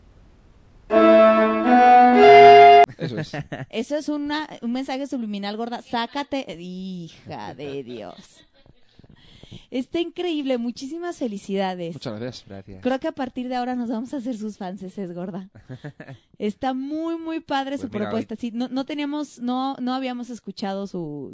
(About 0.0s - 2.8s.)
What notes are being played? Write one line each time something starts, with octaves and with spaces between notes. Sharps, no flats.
A3 E4
B3
G#4 F5